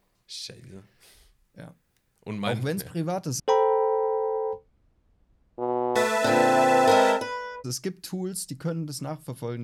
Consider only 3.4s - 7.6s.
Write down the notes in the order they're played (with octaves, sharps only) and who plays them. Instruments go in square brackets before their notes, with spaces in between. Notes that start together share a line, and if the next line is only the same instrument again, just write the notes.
[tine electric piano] A4 C5 G5 A#5 B5
[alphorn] B2
[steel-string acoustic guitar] A3 [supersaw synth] B4 E5 A5
[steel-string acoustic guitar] A#2 D3 [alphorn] C4
[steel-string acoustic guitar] G#3 A4 A#4
B4